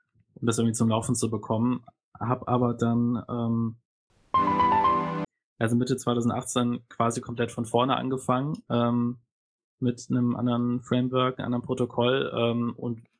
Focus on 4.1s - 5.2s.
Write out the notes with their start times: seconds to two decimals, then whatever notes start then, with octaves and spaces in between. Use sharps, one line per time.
4.34 E3 G3 B3 D4 C6
4.47 B5
4.59 B5
4.72 A5
4.84 C6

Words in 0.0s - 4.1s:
um das irgendwie zum Laufen zu bekommen. Hab aber dann, ähm,